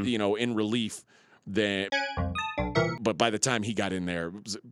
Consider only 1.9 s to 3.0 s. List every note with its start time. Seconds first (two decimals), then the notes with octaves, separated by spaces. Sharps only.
1.92 C#4 G#5 F#6 G#6 D7
2.17 C2 F2
2.35 A5 D#6
2.58 B1 D4
2.75 C2 A#2 E3 A#4 E5 C#7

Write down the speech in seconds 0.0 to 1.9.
you know, in relief than.